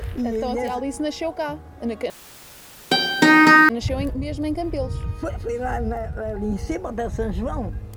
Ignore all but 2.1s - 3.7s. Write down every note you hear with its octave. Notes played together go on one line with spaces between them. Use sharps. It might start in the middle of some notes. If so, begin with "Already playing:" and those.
G5
D#4
D#4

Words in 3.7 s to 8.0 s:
nasceu em- mesmo em Campelos. foi, foi lá na- ali em cima da São João,